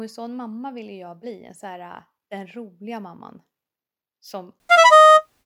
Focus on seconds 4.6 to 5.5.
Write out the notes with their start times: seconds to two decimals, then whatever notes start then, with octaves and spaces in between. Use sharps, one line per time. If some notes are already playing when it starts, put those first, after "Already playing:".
4.70 F5
4.77 E5
4.84 B5
4.91 D#5